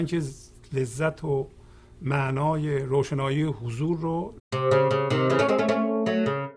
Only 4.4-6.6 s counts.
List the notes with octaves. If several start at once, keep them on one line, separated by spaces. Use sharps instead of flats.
C3
C#3
C#3
C3 D#3
C#3 E3
A3 C#4
G#3 C4
A3 C#4
A3 C#4
F#3 A3
C#3